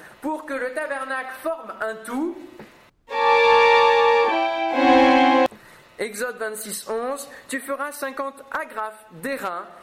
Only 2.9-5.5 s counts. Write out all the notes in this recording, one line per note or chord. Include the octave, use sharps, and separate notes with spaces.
A#4 C#5 G#5 A5 D6
E4 G5
C4 C#4 E4 C5 F#5 G#5